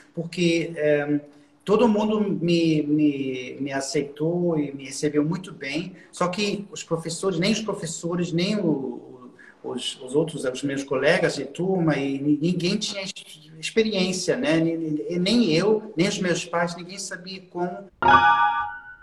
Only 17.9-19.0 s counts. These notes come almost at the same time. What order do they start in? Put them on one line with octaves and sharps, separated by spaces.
F6 A#5 G#5 F#6 D6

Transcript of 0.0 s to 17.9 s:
porque é, todo mundo me, me, me aceitou e me recebeu muito bem, só que os professores, nem os professores, nem o, os, os outros, os meus colegas de turma, e ninguém tinha experiência, né? Nem eu, nem os meus pais, ninguém sabia como